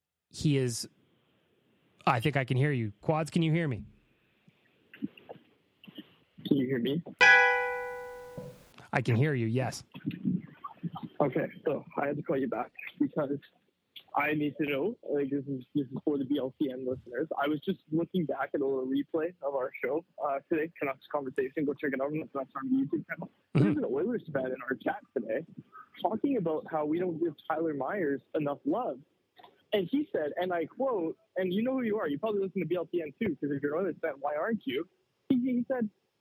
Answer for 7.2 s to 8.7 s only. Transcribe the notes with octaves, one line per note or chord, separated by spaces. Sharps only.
B4 G5 G#5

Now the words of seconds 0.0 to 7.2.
he is. I think I can hear you. Quads, can you hear me? Can you hear me?